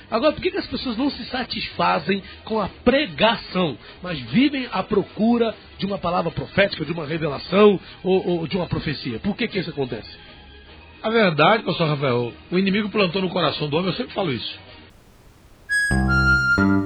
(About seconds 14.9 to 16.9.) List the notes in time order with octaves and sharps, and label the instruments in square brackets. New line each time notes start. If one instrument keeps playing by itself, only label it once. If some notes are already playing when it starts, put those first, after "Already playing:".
[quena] G#6
[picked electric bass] C2
[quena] F6
[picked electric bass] G2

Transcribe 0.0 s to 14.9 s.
Agora, por que, que as pessoas não se satisfazem com a pregação, mas vivem à procura de uma palavra profética, de uma revelação ou, ou de uma profecia? Por que, que isso acontece? A verdade, pastor Rafael, o inimigo plantou no coração do homem, eu sempre falo isso,